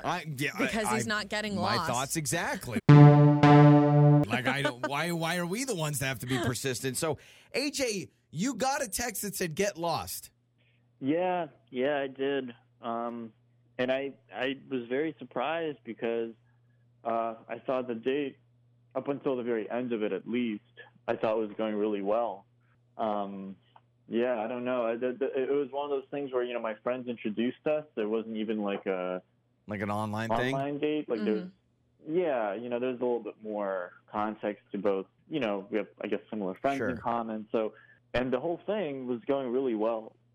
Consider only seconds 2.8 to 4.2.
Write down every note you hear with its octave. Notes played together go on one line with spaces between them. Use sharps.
D3
D3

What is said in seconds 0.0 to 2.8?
I, yeah, because I- he's I- not getting my lost. My thoughts exactly.